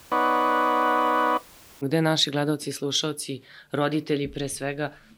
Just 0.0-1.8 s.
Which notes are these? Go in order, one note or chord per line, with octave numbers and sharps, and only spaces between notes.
B3 D#4 B4 C#5 D5 F#5